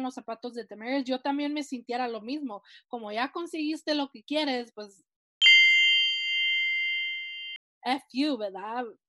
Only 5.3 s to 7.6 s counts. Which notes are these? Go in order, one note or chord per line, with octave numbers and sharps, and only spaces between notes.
C7 F7 G7